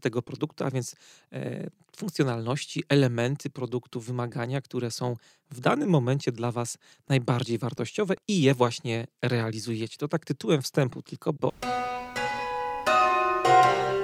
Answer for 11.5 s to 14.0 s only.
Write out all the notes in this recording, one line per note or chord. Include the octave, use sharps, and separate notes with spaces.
B3
C#4 B4
F4 F#4 D#5
C3 F4 F#4 A#4
G3